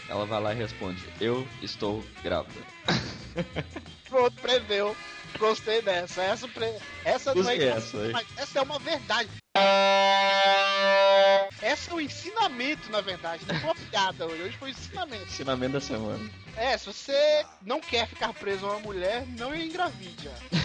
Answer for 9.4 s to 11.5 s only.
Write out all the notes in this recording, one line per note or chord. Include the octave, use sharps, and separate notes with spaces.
D5 G5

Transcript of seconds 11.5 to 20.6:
Essa é um ensinamento, na verdade. Não foi uma piada hoje. Hoje foi um ensinamento. Ensinamento da semana. É, se você não quer ficar preso a uma mulher, não engravide.